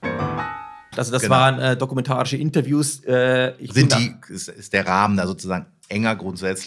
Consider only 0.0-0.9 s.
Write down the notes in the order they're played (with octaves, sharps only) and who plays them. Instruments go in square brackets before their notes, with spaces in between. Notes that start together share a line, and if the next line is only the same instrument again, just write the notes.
[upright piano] E2 G2 A#3 C5 G#6 C#7
G1 D#2 A2 B3 F#5 D6
G#5 A5 D#6 E6 F#6 A#6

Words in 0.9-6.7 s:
Ja, also das genau. waren äh, dokumentarische Interviews. Äh, Sind die, ist, ist, der Rahmen da sozusagen enger grundsätzlich?